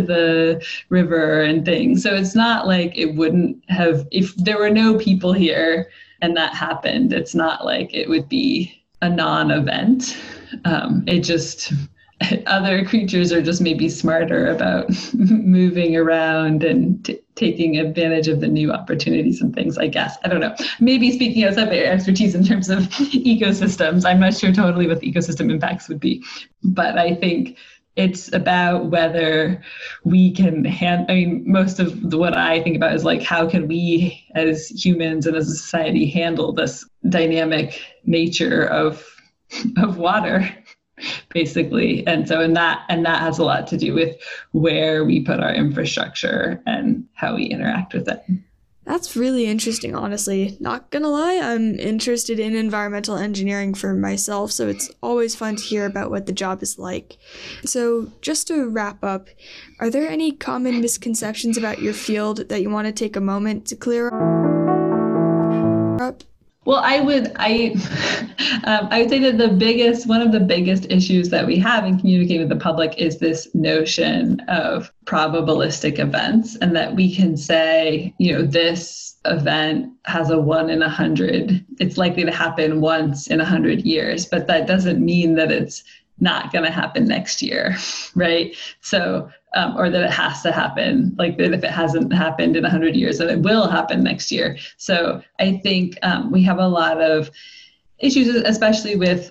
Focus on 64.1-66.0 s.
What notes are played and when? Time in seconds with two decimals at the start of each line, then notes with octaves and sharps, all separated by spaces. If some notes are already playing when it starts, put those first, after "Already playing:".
Already playing: A3 F#4
64.20 E3
64.43 D4
64.68 F#4
64.92 A3
65.15 E3
65.39 A3
65.63 A2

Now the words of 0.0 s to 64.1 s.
the river and things. So it's not like it wouldn't have if there were no people here and that happened it's not like it would be a non-event um, it just other creatures are just maybe smarter about moving around and t- taking advantage of the new opportunities and things i guess. I don't know. Maybe speaking outside of their expertise in terms of ecosystems. I'm not sure totally what the ecosystem impacts would be. But i think it's about whether we can hand i mean most of the, what i think about is like how can we as humans and as a society handle this dynamic nature of of water basically and so in that and that has a lot to do with where we put our infrastructure and how we interact with it that's really interesting, honestly. Not gonna lie, I'm interested in environmental engineering for myself, so it's always fun to hear about what the job is like. So, just to wrap up, are there any common misconceptions about your field that you want to take a moment to clear